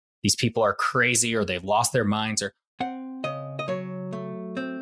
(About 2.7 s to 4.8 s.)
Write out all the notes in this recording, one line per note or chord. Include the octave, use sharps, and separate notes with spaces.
C4 F#5
C#3 D#5
D#5
F#3 C#5
A3
C4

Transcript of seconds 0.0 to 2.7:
These people are crazy or they've lost their minds or